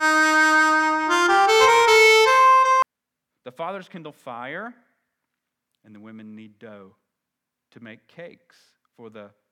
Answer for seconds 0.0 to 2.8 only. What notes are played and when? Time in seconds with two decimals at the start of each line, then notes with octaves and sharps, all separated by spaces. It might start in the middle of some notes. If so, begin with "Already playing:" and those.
Already playing: D#4
1.09 F4
1.29 G4
1.48 A4
1.60 C5
1.67 A#4
1.88 A4
2.26 C5
2.65 C5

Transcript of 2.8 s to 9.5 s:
the fathers kindle fire, and the women knead dough to make cakes for the